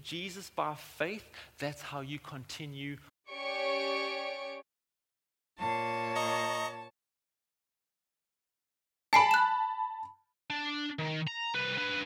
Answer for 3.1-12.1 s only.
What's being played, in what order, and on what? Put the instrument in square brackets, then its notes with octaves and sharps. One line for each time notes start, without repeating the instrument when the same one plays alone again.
[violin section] C#4 G4 C#5 D5 C#6 D7
[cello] A#2 C#5 [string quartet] A5
[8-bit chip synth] D#5 A#5 C#6
[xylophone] G#5 C7 D7 [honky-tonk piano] A5 B5
[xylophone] F#6 E7
[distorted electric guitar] D4
D#3
A#5
C2 B4
D4 B4